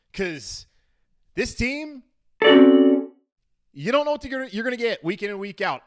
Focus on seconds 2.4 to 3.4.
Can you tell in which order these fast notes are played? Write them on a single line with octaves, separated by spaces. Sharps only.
A4 D5 F#4 C#4 C4